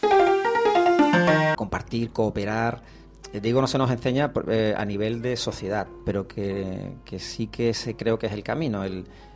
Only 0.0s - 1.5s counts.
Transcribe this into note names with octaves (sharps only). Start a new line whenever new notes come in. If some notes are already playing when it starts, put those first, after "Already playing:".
G#4
G4
F4
G4
A#4
A#4
G#4
F4
F4
D4
F3
D#3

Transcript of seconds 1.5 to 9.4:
compartir, cooperar. Eh, digo, no se nos enseña eh, a nivel de sociedad, pero que, sí que se, creo que es el camino, el,